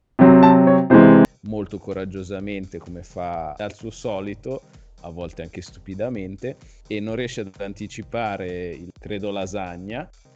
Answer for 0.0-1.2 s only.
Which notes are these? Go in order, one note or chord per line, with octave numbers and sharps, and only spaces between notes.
C3 F#3 C4
A5
C#5
C3 E3 G#3 C5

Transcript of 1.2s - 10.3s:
molto coraggiosamente come fa al suo solito, a volte anche stupidamente, e non riesce ad anticipare il credo lasagna.